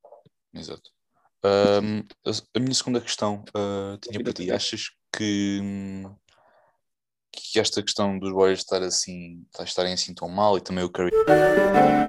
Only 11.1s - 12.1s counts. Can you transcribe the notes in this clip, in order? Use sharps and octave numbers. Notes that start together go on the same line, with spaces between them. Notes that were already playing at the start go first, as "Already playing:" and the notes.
A4
D#3 F#4 D5
F#3
G3
D3 A3 C4 F#5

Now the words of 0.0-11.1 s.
Exato. Um, a, a, minha segunda questão uh, tinha para ti, achas que, que esta questão dos Warriors estar assim, estarem assim tão mal e também o Curry